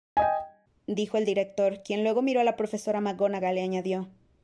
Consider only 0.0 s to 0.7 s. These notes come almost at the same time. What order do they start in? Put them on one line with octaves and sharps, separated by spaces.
G#5 D#5 G5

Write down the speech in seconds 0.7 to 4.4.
dijo el director, quien luego miró a la profesora McGonagall y añadió